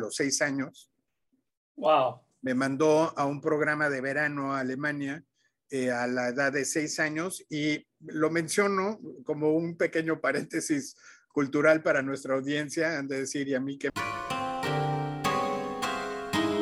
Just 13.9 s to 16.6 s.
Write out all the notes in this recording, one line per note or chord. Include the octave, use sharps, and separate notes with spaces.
F4 B4 C#5 D5
C4
D3 D4 G4 A#4
G3 G#3 B3 C4 G#4 C#5
F#4 G#4 C5 E5 F5
G#3 D#4 E4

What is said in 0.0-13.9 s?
los seis años. Wow. Me mandó a un programa de verano a Alemania eh, a la edad de seis años y lo menciono como un pequeño paréntesis cultural para nuestra audiencia, han de decir, y a mí qué